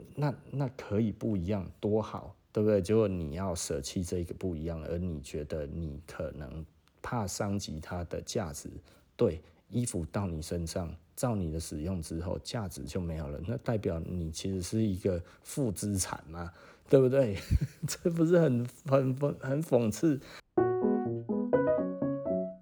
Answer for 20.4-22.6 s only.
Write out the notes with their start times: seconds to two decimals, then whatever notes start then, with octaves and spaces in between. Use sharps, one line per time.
20.57 A#2 F#4
20.82 G#3 B3
21.05 A#2
21.29 G#3 B3
21.53 C#3 B4
21.67 D#5
21.77 F#3 C#4 C#5
22.02 C#3 C#5
22.25 F#3 C#4 E5